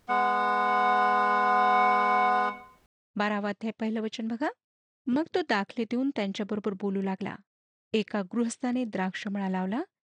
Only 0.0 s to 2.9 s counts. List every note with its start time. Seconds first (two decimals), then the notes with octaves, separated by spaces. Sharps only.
0.09 G#3 B3 F#5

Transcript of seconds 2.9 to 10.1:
बारावा अध्याय पहिलं वचन बघा. मग तो दाखले देऊन त्यांच्याबरोबर बोलू लागला. एका गृहस्थाने द्राक्षमळा लावला.